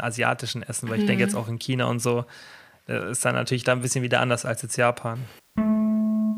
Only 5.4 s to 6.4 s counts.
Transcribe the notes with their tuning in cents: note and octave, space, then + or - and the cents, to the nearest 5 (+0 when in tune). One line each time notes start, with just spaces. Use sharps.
A3 -25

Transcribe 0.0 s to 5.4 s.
asiatischen Essen, weil ich Mhm. denke jetzt auch in China und so, äh, ist dann natürlich da ein bisschen wieder anders als jetzt Japan.